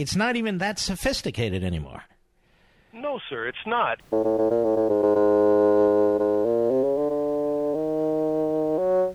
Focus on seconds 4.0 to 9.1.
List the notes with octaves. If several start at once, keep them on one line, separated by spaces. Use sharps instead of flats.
A2
A2
A2
A#2
A2
A2
G#2
G#2
G#2
G#2
A#2
C3
C#3
D3
D3
D#3
F#3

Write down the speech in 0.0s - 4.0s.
It's not even that sophisticated anymore. No, sir, it's not.